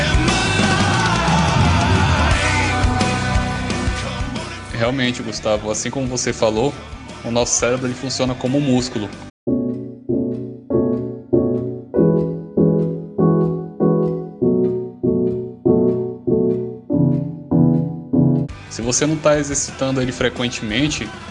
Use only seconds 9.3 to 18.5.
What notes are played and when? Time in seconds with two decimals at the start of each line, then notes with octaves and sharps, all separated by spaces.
9.47 B2 A3 C#4
10.09 B2 A3 C#4
10.70 B2 A3 C#4
11.33 B2 A3 C#4
11.94 E3 G#3 C#4 F#4 B4
12.57 E3 G#3 C#4 F#4 B4
13.18 E3 G#3 C#4 F#4 B4
13.80 E3 G#3 C#4 F#4 B4
14.41 B2 F#3 A3
15.03 B2 F#3 A3
15.65 B2 F#3 A3
16.27 B2 F#3 A3
16.90 C#3 E3 B3 D4
17.51 C#3 E3 B3 D4
18.13 C#3 E3 B3 D4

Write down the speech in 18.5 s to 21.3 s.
Se você não está exercitando ele frequentemente,